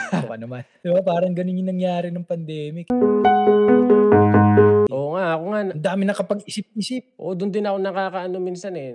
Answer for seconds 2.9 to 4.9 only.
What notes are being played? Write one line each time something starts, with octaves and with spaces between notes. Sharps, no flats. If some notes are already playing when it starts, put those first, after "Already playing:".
Already playing: B3
G#3
G#3 F#5
G#3
B3
G#3
G#2
G#2
G#3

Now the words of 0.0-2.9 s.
ano man. Di ba? Parang ganun yung nangyari ng pandemic.